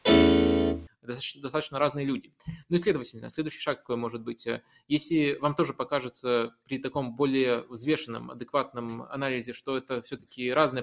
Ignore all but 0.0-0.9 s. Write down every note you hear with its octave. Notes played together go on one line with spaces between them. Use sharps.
E2 A3 C#4 A4 B4